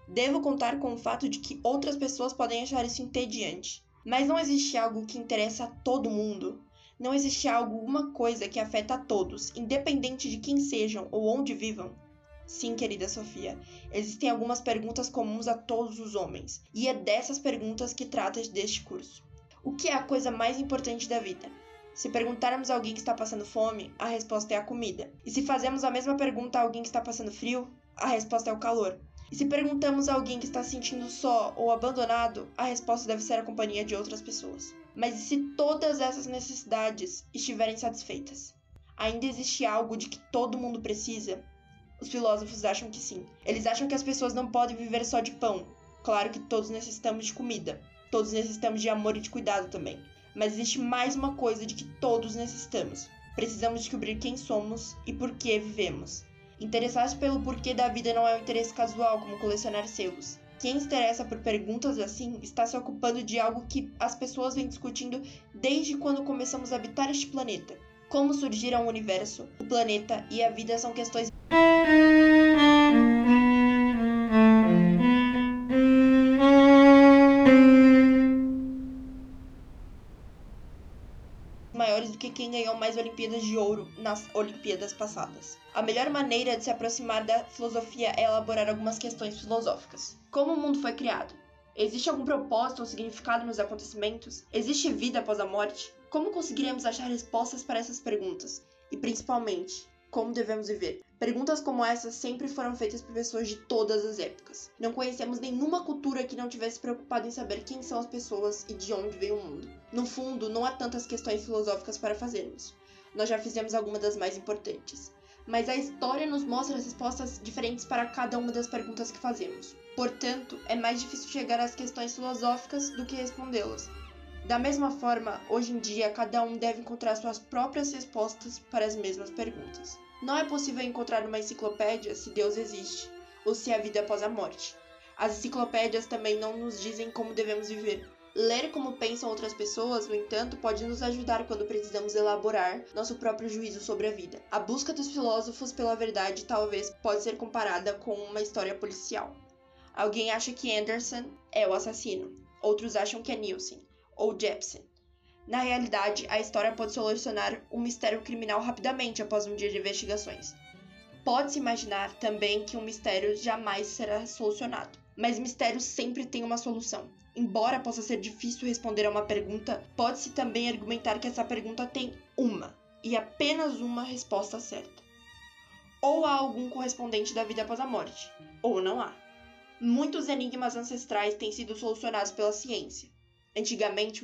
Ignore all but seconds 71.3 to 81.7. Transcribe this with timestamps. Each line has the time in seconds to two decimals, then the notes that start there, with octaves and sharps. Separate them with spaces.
71.52 E4
71.87 D#4
72.57 D4
72.92 A#3
73.27 B3
73.96 A#3
74.31 A3
74.66 F3
75.01 B3
75.71 C4
76.40 C#4
77.45 C4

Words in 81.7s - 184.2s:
maiores do que quem ganhou mais Olimpíadas de Ouro nas Olimpíadas passadas. A melhor maneira de se aproximar da filosofia é elaborar algumas questões filosóficas. Como o mundo foi criado? Existe algum propósito ou significado nos acontecimentos? Existe vida após a morte? Como conseguiremos achar respostas para essas perguntas? E principalmente, como devemos viver? Perguntas como essas sempre foram feitas por pessoas de todas as épocas. Não conhecemos nenhuma cultura que não tivesse preocupado em saber quem são as pessoas e de onde veio o mundo. No fundo, não há tantas questões filosóficas para fazermos. Nós já fizemos algumas das mais importantes. Mas a história nos mostra respostas diferentes para cada uma das perguntas que fazemos. Portanto, é mais difícil chegar às questões filosóficas do que respondê-las. Da mesma forma, hoje em dia, cada um deve encontrar suas próprias respostas para as mesmas perguntas. Não é possível encontrar uma enciclopédia se Deus existe ou se há vida após a morte. As enciclopédias também não nos dizem como devemos viver. Ler como pensam outras pessoas, no entanto, pode nos ajudar quando precisamos elaborar nosso próprio juízo sobre a vida. A busca dos filósofos pela verdade talvez pode ser comparada com uma história policial. Alguém acha que Anderson é o assassino, outros acham que é Nielsen ou Jepsen. Na realidade, a história pode solucionar um mistério criminal rapidamente após um dia de investigações. Pode-se imaginar também que um mistério jamais será solucionado, mas mistérios sempre têm uma solução. Embora possa ser difícil responder a uma pergunta, pode-se também argumentar que essa pergunta tem uma e apenas uma resposta certa. Ou há algum correspondente da vida após a morte, ou não há. Muitos enigmas ancestrais têm sido solucionados pela ciência, Antigamente,